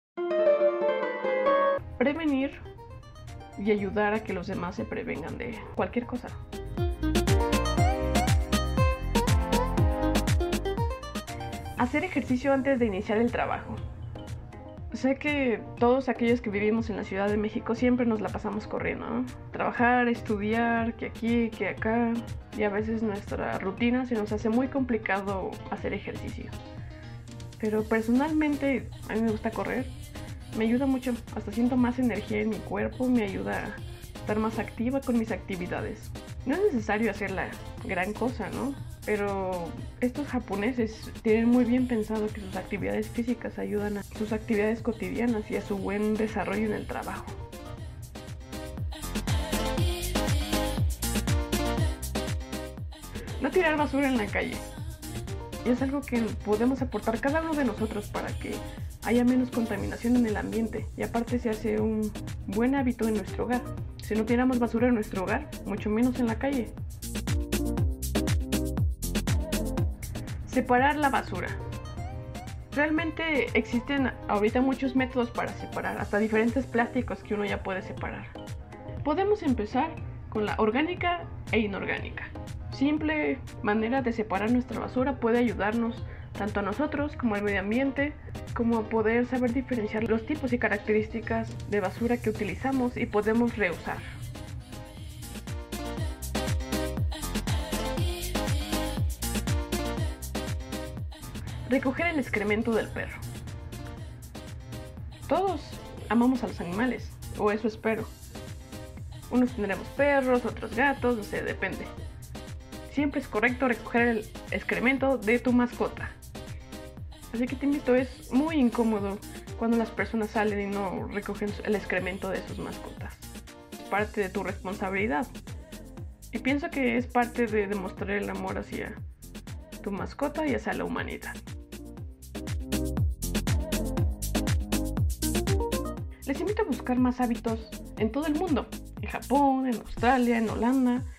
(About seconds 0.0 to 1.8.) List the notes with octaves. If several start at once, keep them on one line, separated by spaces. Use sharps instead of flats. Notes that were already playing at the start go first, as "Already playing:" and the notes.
F4
D#5
A4
D5
F4 D5
A4
C5
D#4 B4
G#4 B4 C5
D#4 C#5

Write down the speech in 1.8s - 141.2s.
prevenir y ayudar a que los demás se prevengan de cualquier cosa. Hacer ejercicio antes de iniciar el trabajo. Sé que todos aquellos que vivimos en la Ciudad de México siempre nos la pasamos corriendo. Trabajar, estudiar, que aquí, que acá, y a veces nuestra rutina se nos hace muy complicado hacer ejercicio. Pero personalmente a mí me gusta correr, me ayuda mucho, hasta siento más energía en mi cuerpo, me ayuda a estar más activa con mis actividades. No es necesario hacer la gran cosa, ¿no? pero estos japoneses tienen muy bien pensado que sus actividades físicas ayudan a sus actividades cotidianas y a su buen desarrollo en el trabajo. No tirar basura en la calle. Y es algo que podemos aportar cada uno de nosotros para que haya menos contaminación en el ambiente y aparte se hace un buen hábito en nuestro hogar. Si no tiramos basura en nuestro hogar, mucho menos en la calle. Separar la basura. Realmente existen ahorita muchos métodos para separar, hasta diferentes plásticos que uno ya puede separar. Podemos empezar con la orgánica e inorgánica. Simple manera de separar nuestra basura puede ayudarnos tanto a nosotros como al medio ambiente, como a poder saber diferenciar los tipos y características de basura que utilizamos y podemos reusar. Recoger el excremento del perro. Todos amamos a los animales, o eso espero. Unos tendremos perros, otros gatos, no sé, depende. Siempre es correcto recoger el excremento de tu mascota. Así que te invito, es muy incómodo cuando las personas salen y no recogen el excremento de sus mascotas. Parte de tu responsabilidad. Y pienso que es parte de demostrar el amor hacia tu mascota y hacia la humanidad. Les invito a buscar más hábitos en todo el mundo, en Japón, en Australia, en Holanda,